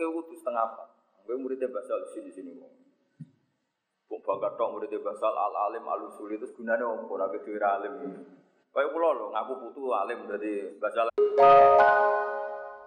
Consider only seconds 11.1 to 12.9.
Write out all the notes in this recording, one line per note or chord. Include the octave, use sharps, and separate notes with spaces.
G#4
C#5 F5 A#5 D#6
D#5
G#5 C6 F#6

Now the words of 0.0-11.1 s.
udah setengah apa? Gue muridnya basal di sini sini kok. Bung bangga dong muridnya basal al alim al usul itu gunanya om, pun aku tuh alim. Kayak pulau lo, ngaku putu alim dari basal